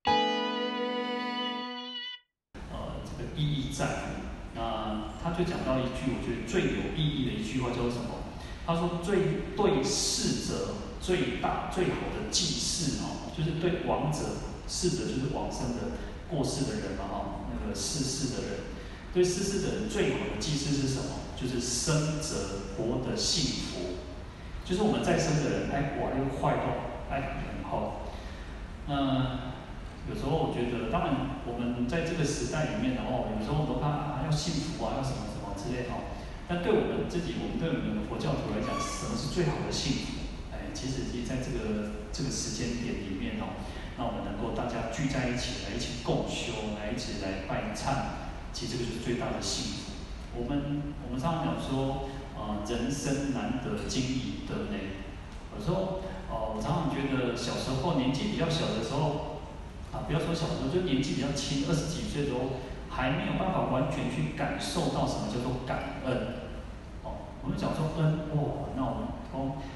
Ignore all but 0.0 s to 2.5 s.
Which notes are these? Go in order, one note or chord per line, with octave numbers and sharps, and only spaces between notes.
F3 A3 B3 D4 B4 G#5